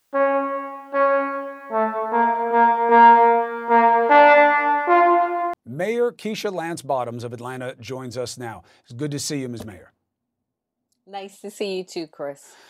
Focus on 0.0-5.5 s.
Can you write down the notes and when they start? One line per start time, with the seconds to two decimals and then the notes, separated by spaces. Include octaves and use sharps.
0.14 C#4
0.93 C#4
1.72 A3
2.12 A#3
2.52 A#3
2.90 A#3
3.69 A#3
4.10 D4
4.88 F4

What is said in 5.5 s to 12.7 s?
Mayor Keisha Lance Bottoms of Atlanta joins us now. It's good to see you, Ms. Mayor. Nice to see you too, Chris.